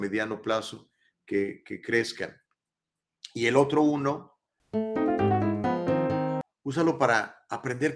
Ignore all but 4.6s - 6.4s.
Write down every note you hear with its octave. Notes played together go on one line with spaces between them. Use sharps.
A3
C4 D#4
F4
G#2 G4
F#4
G#3 E4
F3 B3
D#3 C4
D#3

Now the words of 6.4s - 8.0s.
úsalo para aprender